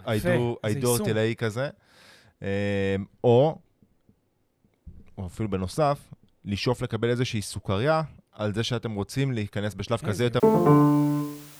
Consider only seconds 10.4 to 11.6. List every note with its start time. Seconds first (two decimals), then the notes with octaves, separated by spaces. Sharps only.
10.43 A3
10.54 F3
10.66 D3